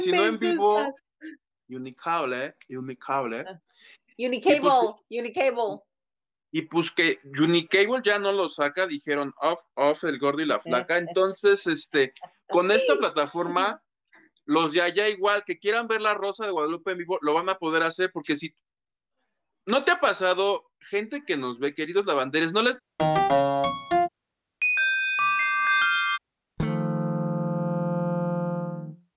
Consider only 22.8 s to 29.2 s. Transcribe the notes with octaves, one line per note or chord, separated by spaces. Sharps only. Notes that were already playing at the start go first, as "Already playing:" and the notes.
D#3
G4
C#3
C#6
F4
D#7
G6
D6
C7
G6
F6
D#3 F3 A3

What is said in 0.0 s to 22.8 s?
si no en vivo. Unicable, Unicable. Unicable, Y pues Unicable. Y pues que Unicable ya no lo saca, dijeron off, off el gordo y la flaca. Entonces, este, con esta plataforma, los de allá igual que quieran ver la Rosa de Guadalupe en vivo, lo van a poder hacer, porque si no te ha pasado, gente que nos ve, queridos lavanderes, ¿no les